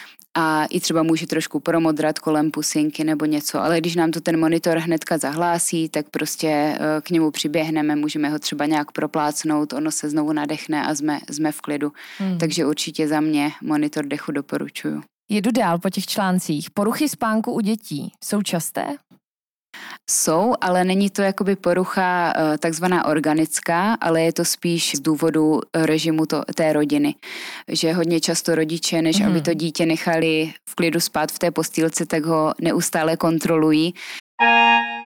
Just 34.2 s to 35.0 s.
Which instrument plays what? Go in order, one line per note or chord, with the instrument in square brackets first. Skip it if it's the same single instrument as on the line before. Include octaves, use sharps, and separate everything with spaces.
[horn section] A#3 G#5 [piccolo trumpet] A#5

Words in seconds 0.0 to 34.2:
a i třeba může trošku promodrat kolem pusinky nebo něco, ale když nám to ten monitor hnedka zahlásí, tak prostě eh, k němu přiběhneme, můžeme ho třeba nějak proplácnout, ono se znovu nadechne a jsme, jsme v klidu. Hmm. Takže určitě za mě monitor dechu doporučuju. Jedu dál po těch článcích. Poruchy spánku u dětí jsou časté? Jsou, ale není to jakoby porucha eh, takzvaná organická, ale je to spíš z důvodu režimu to, té rodiny. Že hodně často rodiče, než mm. aby to dítě nechali v klidu spát v té postýlce, tak ho neustále kontrolují